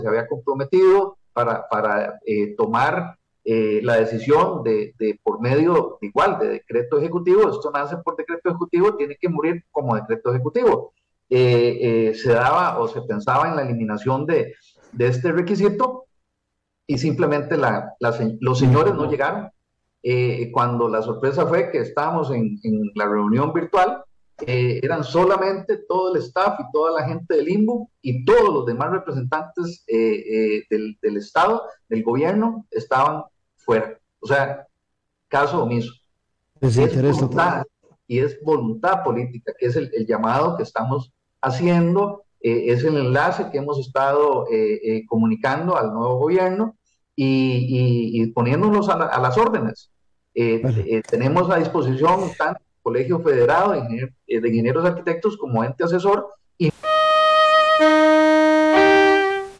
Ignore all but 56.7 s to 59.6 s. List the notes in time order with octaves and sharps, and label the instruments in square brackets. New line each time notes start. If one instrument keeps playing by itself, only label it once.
[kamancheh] D#5
[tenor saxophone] D#4
[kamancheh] G4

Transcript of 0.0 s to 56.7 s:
se había comprometido para, para tomar eh, la decisión de, por medio igual de decreto ejecutivo, esto nace por decreto ejecutivo, tiene que morir como decreto ejecutivo. Eh, eh, se daba o se pensaba en la eliminación de, este requisito y simplemente la, los señores no llegaron. cuando la sorpresa fue que estábamos en, la reunión virtual, eran solamente todo el staff y toda la gente del INBU y todos los demás representantes del, del, Estado, del gobierno, estaban fuera. O sea, caso omiso. Es voluntad, y es voluntad política, que es el, llamado que estamos haciendo, eh, es el enlace que hemos estado eh, eh, comunicando al nuevo gobierno y, poniéndonos a, las órdenes. tenemos a disposición tanto el Colegio Federado de, de Ingenieros Arquitectos como ente asesor y